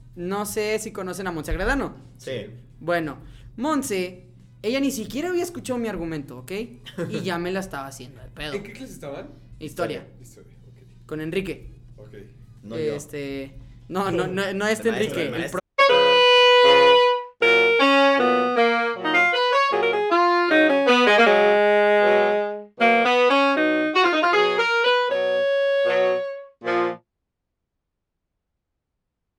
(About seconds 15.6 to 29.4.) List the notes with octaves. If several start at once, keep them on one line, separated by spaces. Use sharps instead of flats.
C#5
C#3 F3 B4
C#3 F3
A#2 F#3 A#4
C#4
A#2 F#3 B3
A#3
A#2 F#3
D#4
F4
B4
C#5
A#2 F#3 G#4
A#4
G#4
F4
C#3 F#3 D#4
C#4
B3
G#3
A#3
C#3 F#3 G#3
B2 F#3
B2 F#3 A#3
B3
C#4
B2 F#3 D#4
F#4
F4
D#4
F4
B2 F#3 G#4
A#4
B4
B2 F#3 C#5
B2 F#3
A#2 F3